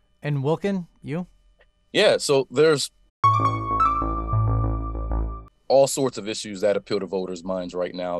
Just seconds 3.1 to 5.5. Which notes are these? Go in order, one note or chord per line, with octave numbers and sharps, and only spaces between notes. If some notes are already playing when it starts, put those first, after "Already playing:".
A2 C#6
D6
A1
C#6
A1
A1
E6
A1 D6
A1
A1
A2
A1
A1
A1
A1
A1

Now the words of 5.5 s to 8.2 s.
all sorts of issues that appeal to voters' minds right now.